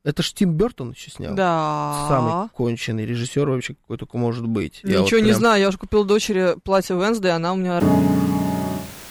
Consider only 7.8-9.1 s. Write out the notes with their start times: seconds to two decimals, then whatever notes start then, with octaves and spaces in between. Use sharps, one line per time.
7.81 F#2 B2 D3 G#3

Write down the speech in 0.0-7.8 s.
Это ж Тим Бертон еще снял. Да. Самый конченый режиссер вообще какой только может быть. Я Ничего вот не прям- знаю, я уже купил дочери платье Венсдей, она у меня